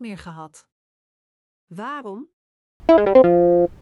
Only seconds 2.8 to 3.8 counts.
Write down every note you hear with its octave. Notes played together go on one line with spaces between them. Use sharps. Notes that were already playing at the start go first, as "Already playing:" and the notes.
E4
G#3
G3
C4
F3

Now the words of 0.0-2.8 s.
meer gehad. Waarom?